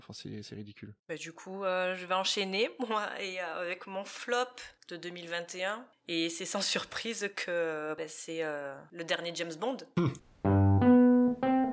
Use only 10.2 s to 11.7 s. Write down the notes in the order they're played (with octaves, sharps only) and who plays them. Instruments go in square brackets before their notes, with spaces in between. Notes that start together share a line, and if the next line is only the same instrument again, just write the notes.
[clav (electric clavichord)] G2
B3
C4